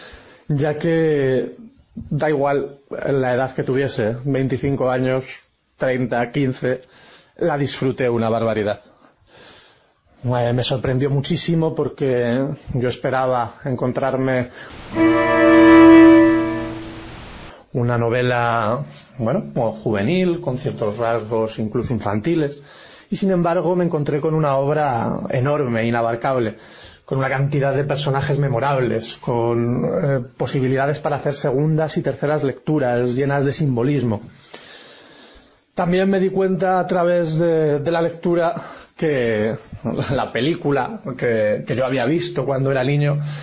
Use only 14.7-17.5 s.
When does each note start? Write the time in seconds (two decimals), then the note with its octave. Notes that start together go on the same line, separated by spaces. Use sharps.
14.94 A#2 E4 D5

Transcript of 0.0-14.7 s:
Ya que da igual la edad que tuviese, 25 años, 30, 15, la disfruté una barbaridad. Eh, me sorprendió muchísimo porque yo esperaba encontrarme